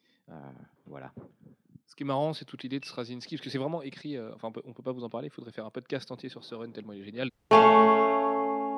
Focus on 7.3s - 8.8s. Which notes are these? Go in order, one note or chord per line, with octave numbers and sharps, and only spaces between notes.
A3 C#4 F5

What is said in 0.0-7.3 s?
Voilà. Ce qui est marrant, c'est toute l'idée de Straczynski, parce que c'est vraiment écrit. euh, enfin, on peut, on peut pas vous en parler. Il faudrait faire un podcast entier sur ce run tellement il est génial.